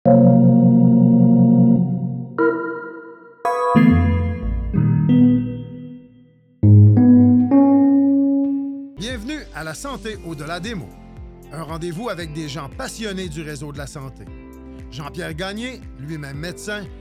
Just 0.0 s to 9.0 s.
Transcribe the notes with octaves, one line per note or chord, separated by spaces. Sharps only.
C3 F3 F#3 A#3
E4 A#4
B4 F5 B5 C#6 D#6 G#6
D3 E3 A3 B3 G#6 C7
F2
A1
A#2 D#3 G3
B3
G#2
B3
C#4